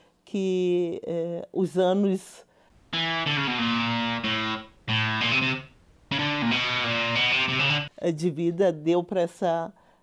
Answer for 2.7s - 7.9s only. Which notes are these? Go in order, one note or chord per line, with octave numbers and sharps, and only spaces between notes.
E3
D3
C#3
B2
A#2
A2
A2
A#2
C3
C3
C#3
D3
A#2
B2
A#2
B2
C3
C3
C#3
D3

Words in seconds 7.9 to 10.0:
de vida deu para essa,